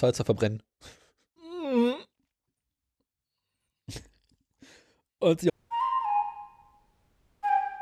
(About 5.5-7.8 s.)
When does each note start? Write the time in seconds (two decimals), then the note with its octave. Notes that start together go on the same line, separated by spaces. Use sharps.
5.71 A#5
5.80 C6
6.00 A#5
6.05 G#5
7.43 G#5
7.48 G5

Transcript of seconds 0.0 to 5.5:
Salzer verbrennen. Und sie